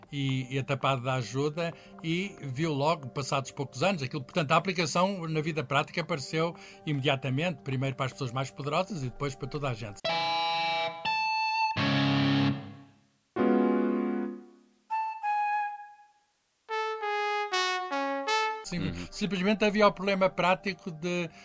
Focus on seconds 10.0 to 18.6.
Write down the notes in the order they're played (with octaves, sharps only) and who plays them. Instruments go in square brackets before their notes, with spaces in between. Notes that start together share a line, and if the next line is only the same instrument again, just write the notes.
[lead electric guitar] E5 G#5
A5
G#2 C#3
[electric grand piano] G#3 B3 C#4 F4 F#4
[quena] A5
G#5
[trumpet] A4
G#4
F#4
C#4
A4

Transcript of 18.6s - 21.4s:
Sim, uhum. Simplesmente havia o problema prático de,